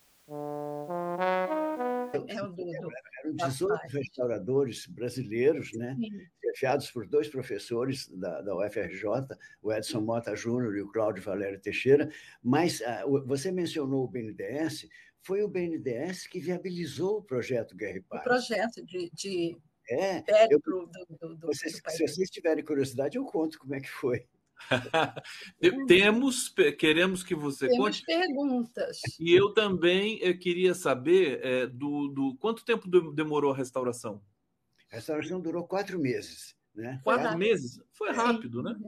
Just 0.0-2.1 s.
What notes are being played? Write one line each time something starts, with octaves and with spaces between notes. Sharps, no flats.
D3
F3
F#3
D#4
B3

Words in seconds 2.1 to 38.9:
Do, do, eram 18 restauradores brasileiros, né? chefiados por dois professores da, da UFRJ, o Edson Mota Júnior e o Cláudio Valério Teixeira. Mas uh, você mencionou o BNDES, foi o BNDES que viabilizou o projeto Guerra e Paz. O projeto de, de é, eu, do, do, do, vocês, se vocês tiverem curiosidade, eu conto como é que foi. Temos, queremos que você Temos conte. perguntas. E eu também eu queria saber é, do, do quanto tempo demorou a restauração? A restauração durou quatro meses. Né? Quatro Foi meses? Foi rápido, né?